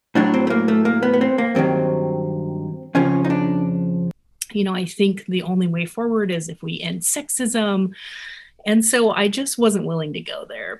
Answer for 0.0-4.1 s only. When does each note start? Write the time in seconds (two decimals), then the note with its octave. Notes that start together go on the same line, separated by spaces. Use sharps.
0.15 A2 F#3 D4
0.34 C4
0.47 A3
0.50 A#3
0.68 A3
0.85 A#3
1.03 B3
1.13 B3
1.21 C4
1.38 A#3
1.55 G2 D#3 F#3 C4
2.95 F2 C#3 F3 C#4
3.25 D#4
3.30 D4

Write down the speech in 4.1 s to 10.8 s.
you know i think the only way forward is if we end sexism and so I just wasn't willing to go there.